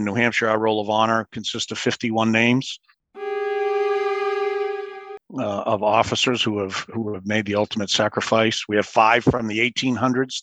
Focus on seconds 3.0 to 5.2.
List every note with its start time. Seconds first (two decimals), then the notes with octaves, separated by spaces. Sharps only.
3.17 G4 G#4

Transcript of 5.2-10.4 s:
uh, of officers who have who have made the ultimate sacrifice. We have five from the 1800s.